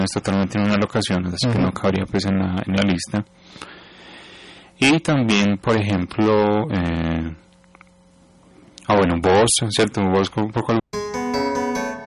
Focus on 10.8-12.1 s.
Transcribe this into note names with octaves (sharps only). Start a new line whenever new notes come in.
G#3 G#5
B3
C#3 E5
B3
A3 C#5